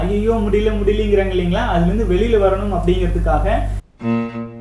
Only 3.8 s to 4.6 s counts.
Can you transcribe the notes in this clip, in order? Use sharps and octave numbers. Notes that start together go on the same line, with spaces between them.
A#2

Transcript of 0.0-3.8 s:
ஐயோ முடியல முடியலங்கிறாங்க இல்லைங்களா? அதுலேருந்து வெளியில் வரணும் அப்படிங்கிறதுக்காக